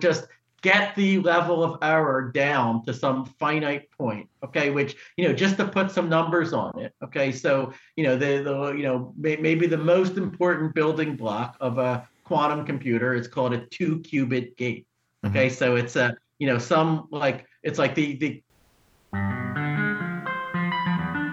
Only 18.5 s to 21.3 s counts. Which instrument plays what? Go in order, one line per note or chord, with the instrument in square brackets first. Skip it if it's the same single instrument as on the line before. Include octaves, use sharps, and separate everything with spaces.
[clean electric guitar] G2
B2
D3
G#3
F3
C5
F3
B5
F3
E2
D4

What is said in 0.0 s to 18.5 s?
just get the level of error down to some finite point okay which you know just to put some numbers on it okay so you know the, the you know may, maybe the most important building block of a quantum computer. It's called a two qubit gate. Okay, mm-hmm. so it's a you know some like it's like the the